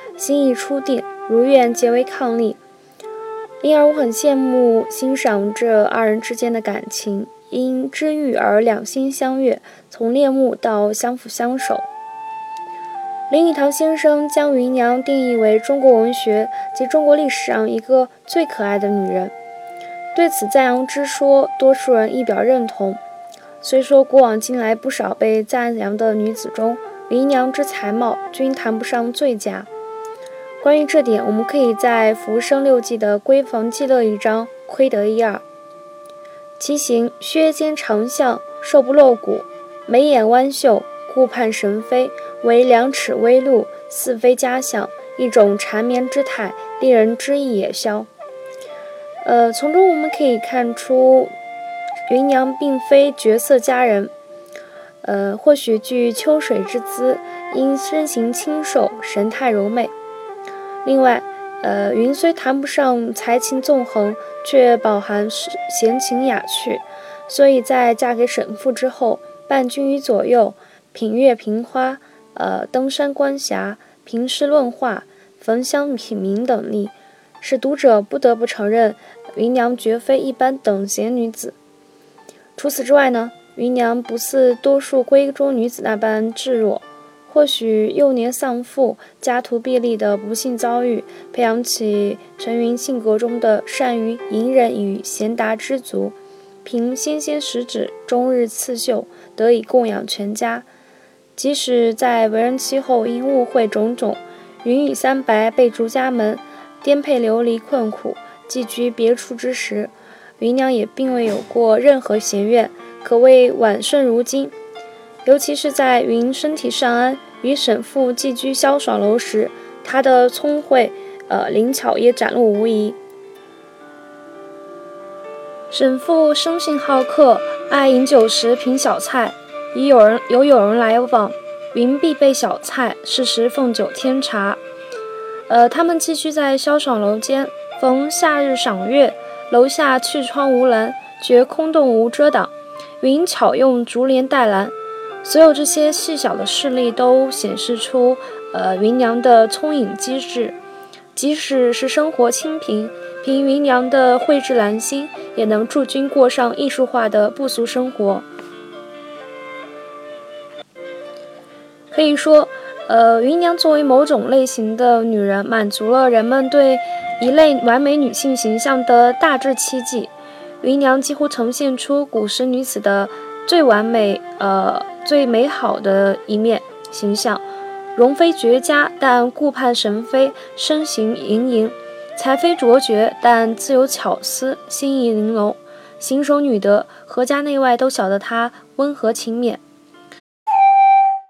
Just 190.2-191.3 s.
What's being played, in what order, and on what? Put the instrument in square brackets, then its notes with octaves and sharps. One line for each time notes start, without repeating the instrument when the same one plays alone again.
[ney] A5
G5